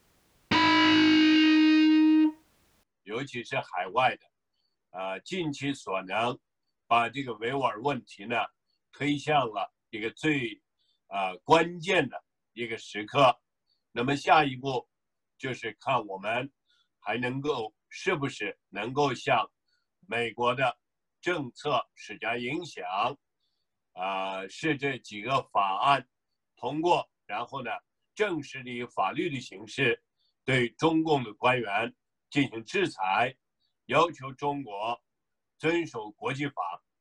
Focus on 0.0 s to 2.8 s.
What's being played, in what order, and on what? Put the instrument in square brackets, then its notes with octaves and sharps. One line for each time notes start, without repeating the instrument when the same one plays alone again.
[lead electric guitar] D#4 B5